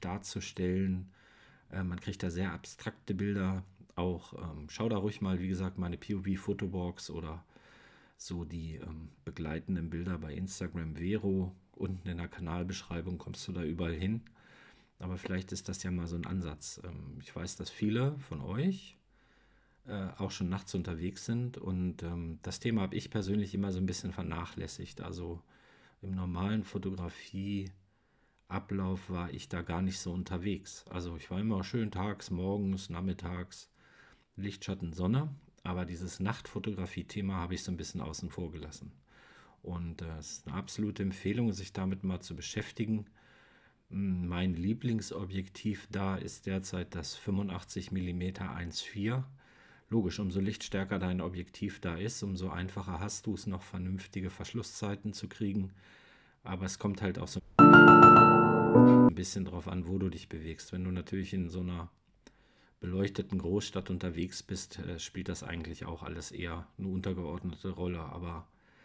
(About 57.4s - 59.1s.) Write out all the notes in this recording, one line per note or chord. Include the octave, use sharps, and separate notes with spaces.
D3 F3 A3 D4 E6
F6
E6
E6
E6
B2 B3 D4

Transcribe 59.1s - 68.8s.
ein bisschen drauf an, wo du dich bewegst. Wenn du natürlich in so einer beleuchteten Großstadt unterwegs bist, äh, spielt das eigentlich auch alles eher eine untergeordnete Rolle. Aber